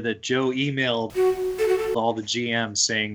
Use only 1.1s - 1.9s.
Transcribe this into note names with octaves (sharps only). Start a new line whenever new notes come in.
F#4
A4
F#4
A4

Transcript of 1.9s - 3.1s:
all the GMs saying